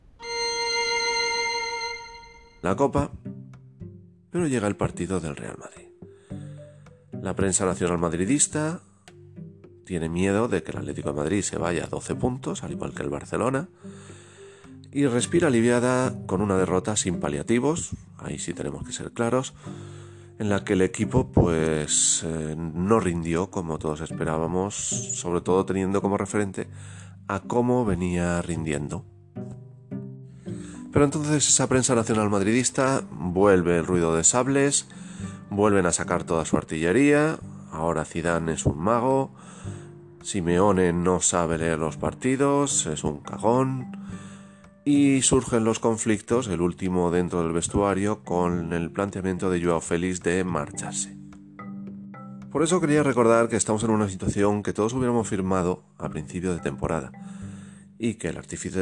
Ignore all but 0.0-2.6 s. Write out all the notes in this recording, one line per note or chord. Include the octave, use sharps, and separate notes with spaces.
A#4 C7